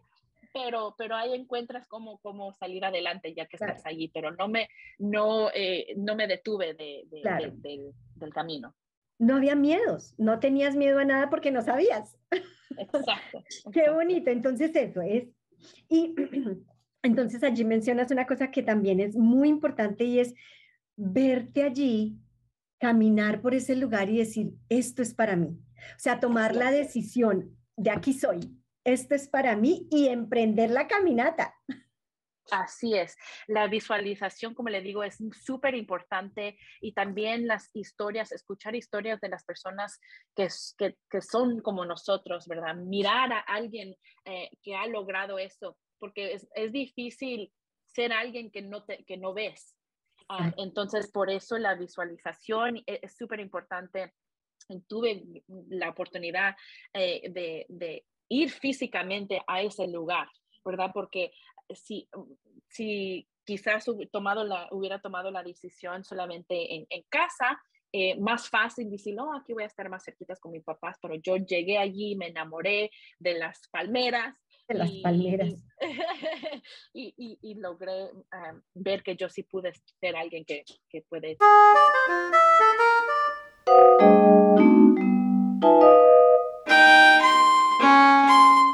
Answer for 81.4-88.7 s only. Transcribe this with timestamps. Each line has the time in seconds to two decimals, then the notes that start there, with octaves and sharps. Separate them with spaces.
81.41 G#4
81.74 D5
81.94 C5
82.08 F4
82.33 E5
82.60 A4
82.79 A#4
83.08 D5
83.67 F#4 B4 C5 F5 F#5 D#6
83.99 G3 A3 D4 G#4 D#5 G5
84.56 A3 B3 C4 D4 D#4 F#4
84.97 G3 B3
85.62 D#4 F4 B4 E5 G#5 A5
85.81 B4 D#5 F5 D#6
86.67 D#4 G5
87.22 C6
87.80 C#4
88.28 C6